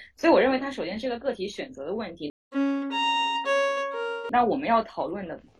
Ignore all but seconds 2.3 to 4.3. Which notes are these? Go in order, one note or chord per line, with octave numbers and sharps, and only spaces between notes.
C#4
A#5
C#5
A#4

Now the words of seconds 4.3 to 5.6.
那我们要讨论的